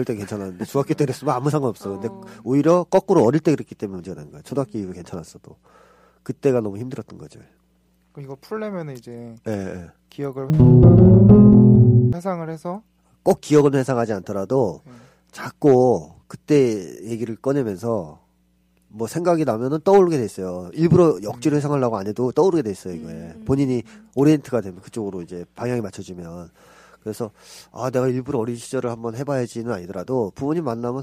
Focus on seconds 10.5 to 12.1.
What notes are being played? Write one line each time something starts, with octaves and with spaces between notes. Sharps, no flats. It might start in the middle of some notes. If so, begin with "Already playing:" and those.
Already playing: D#3
B2
A2 F3
F#3
A2
G3
B2 G#3
B2
A2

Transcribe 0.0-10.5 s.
때 괜찮았는데 중학교 때 그랬으면 아무 상관없어. 근데 어. 오히려 거꾸로 어릴 때 그랬기 때문에 문제가 되는 거야. 초등학교 이후에 괜찮았어도. 그때가 너무 힘들었던 거죠. 그럼 이거 풀려면 이제 예, 예. 기억을